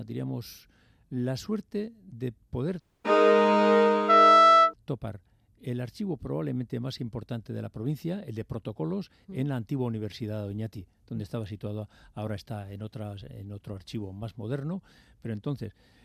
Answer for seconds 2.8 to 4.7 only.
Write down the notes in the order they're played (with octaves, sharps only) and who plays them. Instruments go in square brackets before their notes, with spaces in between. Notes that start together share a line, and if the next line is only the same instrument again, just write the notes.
[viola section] G#3 D#4 A#4
[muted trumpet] E5